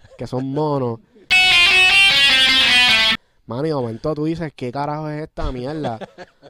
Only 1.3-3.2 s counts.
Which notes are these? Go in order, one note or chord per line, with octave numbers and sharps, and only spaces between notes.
F#4
F4
G4
F#4
G4
C#4
C4
C4
A#3
B3
A3